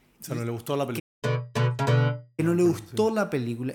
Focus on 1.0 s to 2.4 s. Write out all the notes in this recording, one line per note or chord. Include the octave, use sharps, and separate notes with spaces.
B2 D3
B2 D3
C#3
B2 D3